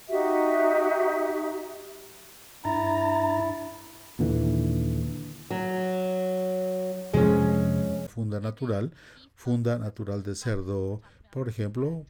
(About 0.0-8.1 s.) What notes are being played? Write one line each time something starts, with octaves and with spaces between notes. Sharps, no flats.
D#4 F#4 G4 E5
G2 D4 E4 A#5 A6
D#2 A#2 D3 E3
F#3
F2 C3 F3 G#3 C#4